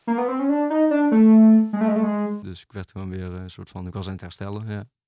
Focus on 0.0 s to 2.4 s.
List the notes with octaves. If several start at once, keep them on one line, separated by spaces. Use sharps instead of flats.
A#3
B3
C4
C#4
D4
D#4
D4
A3
G#3
A3
G#3
A3
G#3